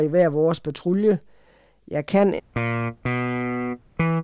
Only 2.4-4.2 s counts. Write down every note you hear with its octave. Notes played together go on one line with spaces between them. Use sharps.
A#2
B2
E3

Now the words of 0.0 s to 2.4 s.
i hver vores patrulje. Jeg kan